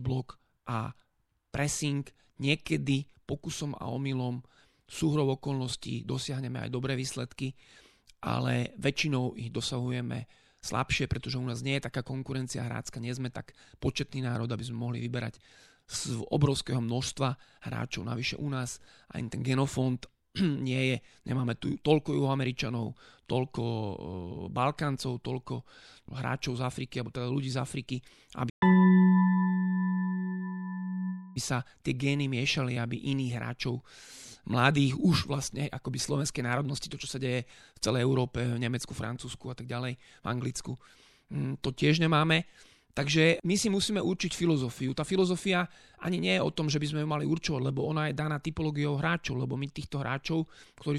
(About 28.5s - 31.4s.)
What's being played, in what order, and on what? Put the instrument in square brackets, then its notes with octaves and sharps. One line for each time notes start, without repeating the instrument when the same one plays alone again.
[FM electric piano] F#3 A5 B5 A6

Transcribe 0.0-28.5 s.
blok a pressing, niekedy pokusom a omylom súhrov okolností dosiahneme aj dobré výsledky, ale väčšinou ich dosahujeme slabšie, pretože u nás nie je taká konkurencia hrácka, nie sme tak početný národ, aby sme mohli vyberať z obrovského množstva hráčov. Navyše u nás aj ten genofond nie je, nemáme tu toľko juhoameričanov, toľko e, Balkáncov, toľko hráčov z Afriky, alebo teda ľudí z Afriky, aby